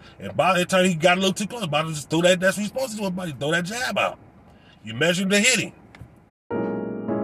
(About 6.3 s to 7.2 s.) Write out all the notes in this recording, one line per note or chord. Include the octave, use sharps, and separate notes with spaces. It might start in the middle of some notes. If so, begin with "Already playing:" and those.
B1 A#2 G#3 C#4 E4 A#4
A#2 G#3 C#4 E4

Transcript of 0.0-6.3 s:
and by the time he got a little too close, Bobby just throw that, that's what he's supposed to do. Buddy, throw that jab out. You measured the hitting.